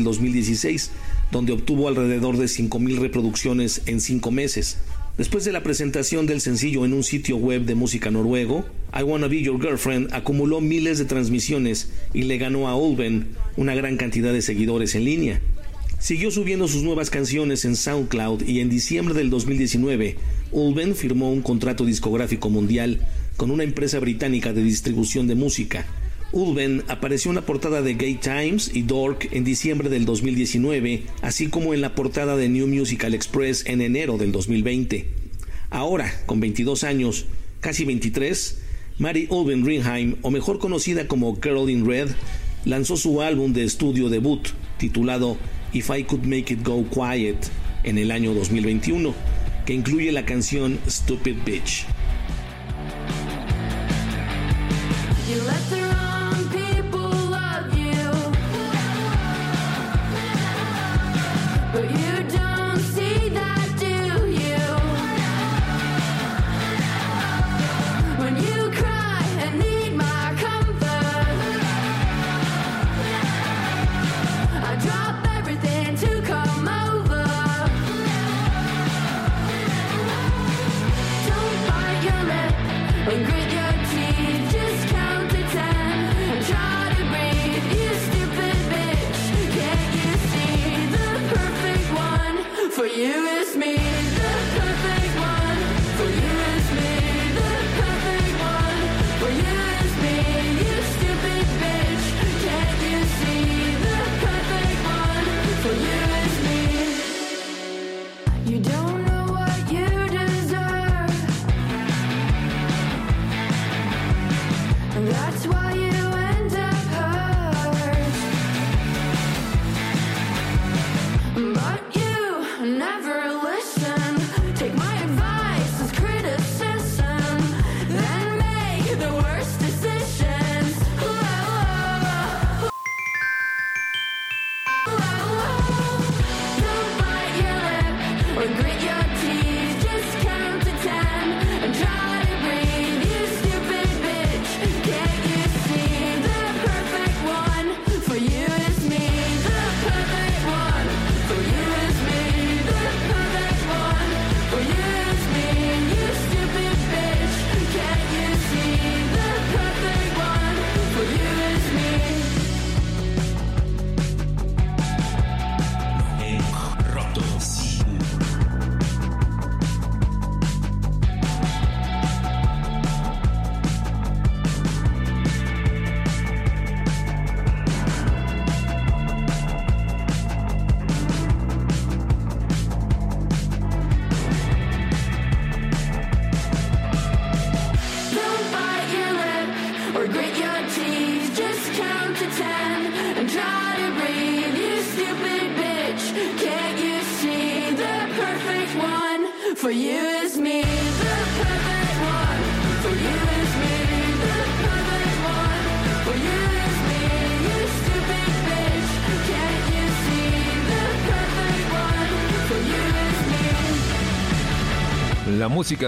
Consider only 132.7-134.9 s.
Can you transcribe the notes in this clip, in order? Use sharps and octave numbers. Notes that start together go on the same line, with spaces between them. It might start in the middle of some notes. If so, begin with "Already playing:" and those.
Already playing: C6
C7
D7
C7
A6
G6
G6
A6
D7
G7
E7
C6 G6 D7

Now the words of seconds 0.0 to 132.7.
2016, donde obtuvo alrededor de 5.000 reproducciones en 5 meses. Después de la presentación del sencillo en un sitio web de música noruego, I Wanna Be Your Girlfriend acumuló miles de transmisiones y le ganó a Ulven una gran cantidad de seguidores en línea. Siguió subiendo sus nuevas canciones en SoundCloud y en diciembre del 2019, Ulven firmó un contrato discográfico mundial con una empresa británica de distribución de música. Ulven apareció en la portada de Gay Times y Dork en diciembre del 2019, así como en la portada de New Musical Express en enero del 2020. Ahora, con 22 años, casi 23, Mary Ulven Ringheim, o mejor conocida como Girl in Red, lanzó su álbum de estudio debut, titulado If I Could Make It Go Quiet, en el año 2021, que incluye la canción Stupid Bitch.